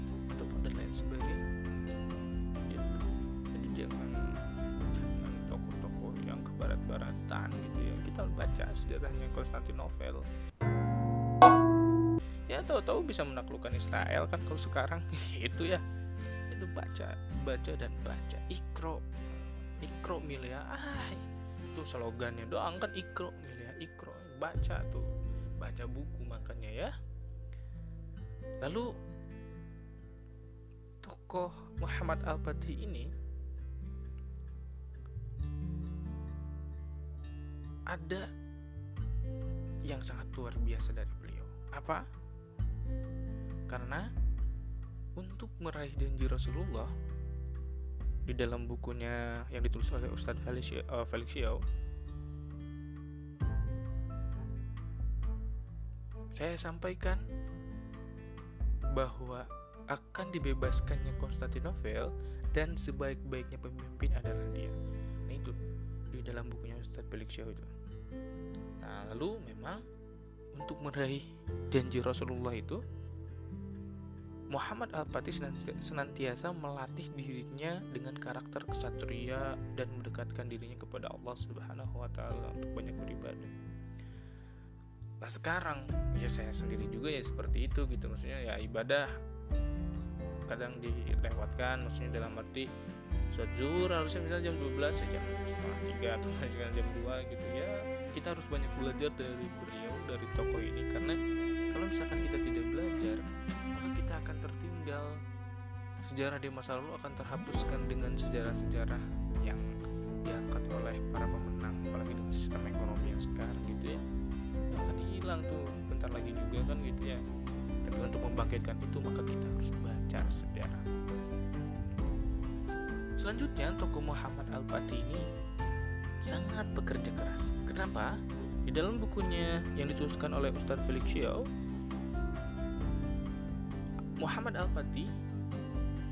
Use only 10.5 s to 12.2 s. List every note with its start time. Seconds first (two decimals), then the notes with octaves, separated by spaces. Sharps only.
10.61 C#2 A#2
11.42 E4 F#4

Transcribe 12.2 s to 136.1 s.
Ya tahu-tahu bisa menaklukkan Israel kan kalau sekarang. Itu ya baca baca dan baca. Ikro ikro milia ah itu slogannya doang kan ikro milia ikro. Baca tuh baca buku makanya ya. Lalu tokoh Muhammad Al-Fatih ini ada yang sangat luar biasa dari beliau. Apa? Karena untuk meraih janji Rasulullah di dalam bukunya yang ditulis oleh Ustadz Felix, uh, Felix Yao, saya sampaikan bahwa akan dibebaskannya Konstantinopel dan sebaik-baiknya pemimpin adalah dia. Nah itu di dalam bukunya Ustadz Felix Yao itu. Nah lalu memang untuk meraih janji Rasulullah itu Muhammad Al-Fatih senantiasa melatih dirinya dengan karakter kesatria dan mendekatkan dirinya kepada Allah Subhanahu wa taala untuk banyak beribadah. Nah sekarang ya saya sendiri juga ya seperti itu gitu. Maksudnya ya ibadah kadang dilewatkan maksudnya dalam arti sholat harusnya misalnya jam 12 ya jam setengah tiga atau jam 2 gitu ya. Kita harus banyak belajar dari beliau dari tokoh ini. Karena kalau misalkan kita tidak belajar maka kita akan tertinggal. Sejarah di masa lalu akan terhapuskan dengan sejarah-sejarah yang diangkat oleh para pemenang apalagi dengan sistem ekonomi yang sekarang gitu ya. Akan hilang tuh bentar lagi juga kan gitu ya. Tapi untuk membangkitkan itu maka kita harus baca sejarah. Selanjutnya tokoh Muhammad Al-Fatih ini sangat bekerja keras. Kenapa? di dalam bukunya yang dituliskan oleh Ustadz Felix Xiao Muhammad Al-Fatih